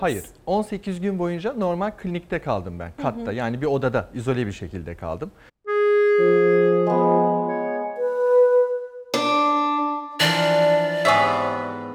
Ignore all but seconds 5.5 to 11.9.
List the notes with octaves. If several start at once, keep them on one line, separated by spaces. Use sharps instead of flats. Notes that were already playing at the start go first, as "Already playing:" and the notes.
G#4
F3
G#3 B3
C#5
B4
D4
E3 F3 D4 A#4 D5
G#2 C3 B3 G#4 C#5 E5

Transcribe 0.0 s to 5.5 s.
Hayır. 18 gün boyunca normal klinikte kaldım ben. Hı Katta hı. yani bir odada izole bir şekilde kaldım.